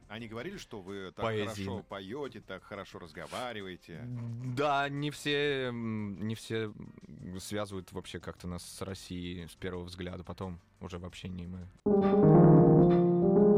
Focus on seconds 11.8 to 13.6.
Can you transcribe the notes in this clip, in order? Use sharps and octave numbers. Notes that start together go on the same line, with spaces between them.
G#3
G3
G3
G#3
D#3
F3
D#3
C#3
D#3
F3
G3
G#3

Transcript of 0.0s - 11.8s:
Они говорили, что вы так Поэзии. хорошо поете, так хорошо разговариваете. Да, не все, не все связывают вообще как-то нас с Россией с первого взгляда. Потом уже в общении мы